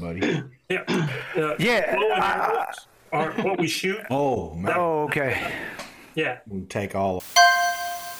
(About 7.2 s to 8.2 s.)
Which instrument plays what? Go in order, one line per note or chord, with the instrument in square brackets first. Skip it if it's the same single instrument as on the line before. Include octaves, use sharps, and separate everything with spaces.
[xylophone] F5 C6 G6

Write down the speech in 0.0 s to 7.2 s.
buddy? yeah, uh, Yeah, I- arrows what we shoot. Oh man, Oh, okay. Yeah, It'll take all